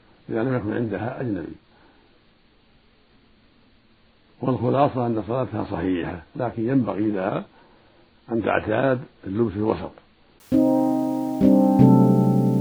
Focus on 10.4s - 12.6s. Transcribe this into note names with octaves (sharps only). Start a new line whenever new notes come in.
C4 D#4
G3 C4 D4
C3 F#3 A3 D4 A4